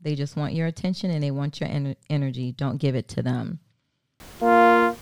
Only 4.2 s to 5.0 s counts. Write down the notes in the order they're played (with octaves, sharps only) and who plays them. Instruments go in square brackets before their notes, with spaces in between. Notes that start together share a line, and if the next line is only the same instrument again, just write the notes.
[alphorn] A#3 [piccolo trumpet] F4